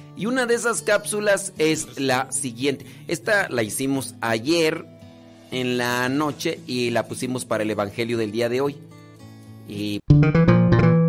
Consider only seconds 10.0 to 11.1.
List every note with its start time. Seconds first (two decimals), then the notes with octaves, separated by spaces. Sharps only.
10.10 D3
10.23 D#3
10.35 E3
10.48 A#2 F3
10.72 A#2
10.79 D#3
10.83 E3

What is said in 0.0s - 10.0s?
Y una de esas cápsulas es la siguiente. Esta la hicimos ayer en la noche y la pusimos para el Evangelio del día de hoy. Y